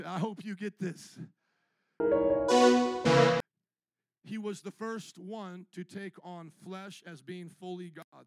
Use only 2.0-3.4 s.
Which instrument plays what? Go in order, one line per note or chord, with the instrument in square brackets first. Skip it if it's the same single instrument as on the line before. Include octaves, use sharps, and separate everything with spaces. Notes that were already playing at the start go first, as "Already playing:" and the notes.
Already playing: [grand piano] D#4 E4 G#4 A#4
C#5
C#5
[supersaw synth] B3 F#4 B4
[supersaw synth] C#3 E3 A#3 [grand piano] B4